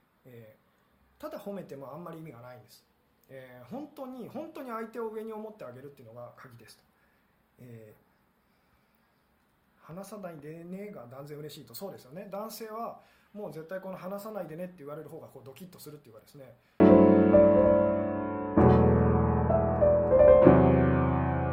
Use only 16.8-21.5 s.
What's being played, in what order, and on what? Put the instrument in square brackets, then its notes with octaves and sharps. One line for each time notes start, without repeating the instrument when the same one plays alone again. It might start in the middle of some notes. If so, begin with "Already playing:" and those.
Already playing: [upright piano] G2 F#3 A3 E4
[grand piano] C5
D5
C5
D5
[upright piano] E1 E2 B2 F#3 A3
[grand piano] E5
D5
C5
D5
C5
[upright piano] E2 C3 F#3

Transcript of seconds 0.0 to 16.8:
えー、ただ褒めてもあんまり意味がないんです。えー、本当に本当に相手を上に思ってあげるっていうのが鍵ですと、えー、話さないでねが断然嬉しいとそうですよね。男性はもう絶対この話さないでねって言われる方がこうドキッとするっていうかですね。